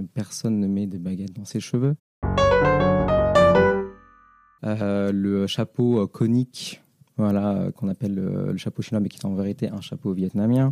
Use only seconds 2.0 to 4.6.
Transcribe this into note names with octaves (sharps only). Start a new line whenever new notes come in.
F#1
F#1 C#5
B4
D3 C5
F#2 C#5
F#1
D#5
F#1
F2 D5
G3 B4